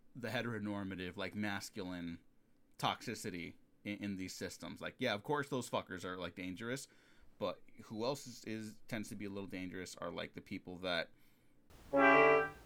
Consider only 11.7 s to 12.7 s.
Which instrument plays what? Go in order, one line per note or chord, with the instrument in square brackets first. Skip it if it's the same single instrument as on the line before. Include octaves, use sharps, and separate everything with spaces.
[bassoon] C#3 [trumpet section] C#4 E4 G4
[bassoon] D3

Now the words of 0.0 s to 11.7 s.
the heteronormative, like masculine toxicity in, in these systems. Like, yeah, of course those fuckers are like dangerous, but who else is, is tends to be a little dangerous are like the people that